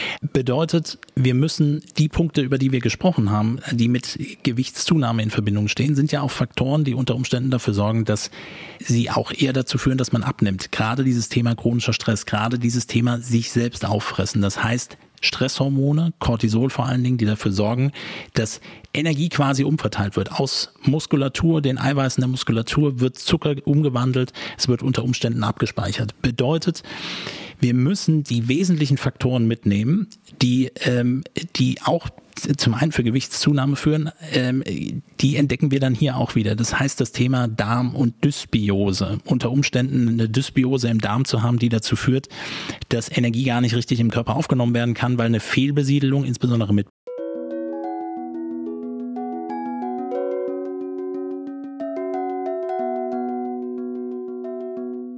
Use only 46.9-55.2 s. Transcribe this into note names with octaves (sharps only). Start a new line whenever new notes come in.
B4
E4 C#5
B3
E4 C#5
G#4 G#5
E4 F#5
E4
B3
E4
B3
G#4
B3
B3
G#4 F#5
E4
B3 G#5
B3
F#4 F#5
C#4
B4
F#4 C#5
F#4
C#4
F#4
C#4
F#4
C#4
C#4
C#4
C#4
C#4 E5
F#4
C#4 F#5
F#4
F#4 E5
F#4
F#5
B3 E5
F#4
B3 F#5
F#4
B3
F#4
B3
F#4
F#4
B3
F#4 E5
F#4
B3
B3